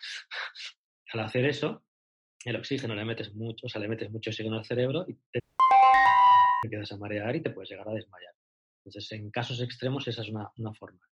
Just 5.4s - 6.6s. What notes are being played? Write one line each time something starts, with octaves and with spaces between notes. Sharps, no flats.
C6
G5
C6
A#6
B5